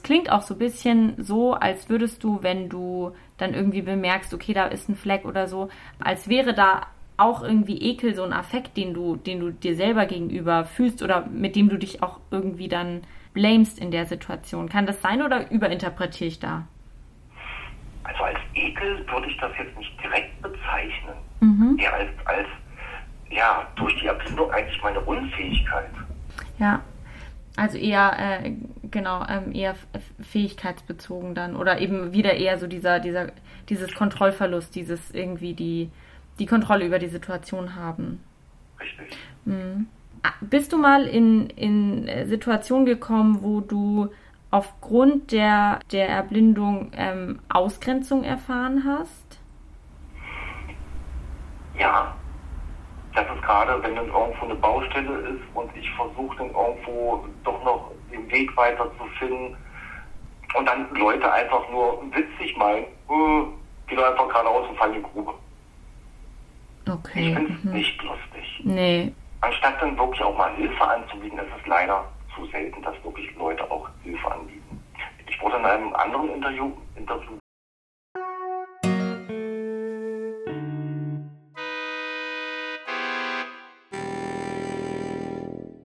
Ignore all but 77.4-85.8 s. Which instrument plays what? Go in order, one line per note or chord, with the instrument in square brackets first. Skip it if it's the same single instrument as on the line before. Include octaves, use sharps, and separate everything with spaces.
[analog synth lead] F#4
[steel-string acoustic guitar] F#3 A#3 [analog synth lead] D#5
[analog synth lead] F6
[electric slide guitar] A3 [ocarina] A4
[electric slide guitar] D3 D#4 F#4
[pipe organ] D#4 B4
B3 E4 G4 G#4 C5 C#5
[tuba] E1 [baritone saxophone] G3